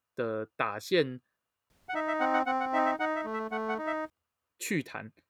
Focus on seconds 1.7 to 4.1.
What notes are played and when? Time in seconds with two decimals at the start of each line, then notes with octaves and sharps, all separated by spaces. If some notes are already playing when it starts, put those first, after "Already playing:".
1.89 F#5
1.94 D#4 E5
2.08 E5
2.20 C4 F#5
2.34 F#5
2.46 C4 F#5
2.60 F#5
2.73 D#4 E5
2.86 E5
3.00 D#4 F#5
3.16 E5
3.25 A3
3.33 E5
3.51 A3 F#5
3.69 F#5
3.78 D#4
3.87 E5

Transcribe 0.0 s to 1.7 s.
的打线